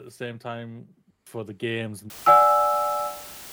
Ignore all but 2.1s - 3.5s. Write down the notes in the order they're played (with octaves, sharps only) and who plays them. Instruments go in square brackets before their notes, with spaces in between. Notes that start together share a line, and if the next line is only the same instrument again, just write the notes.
[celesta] D5 F#5 G#5 E6